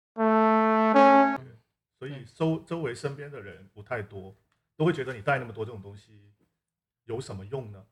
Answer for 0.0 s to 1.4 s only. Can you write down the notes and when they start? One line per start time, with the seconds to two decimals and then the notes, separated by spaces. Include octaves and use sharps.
0.19 A3
0.94 C#4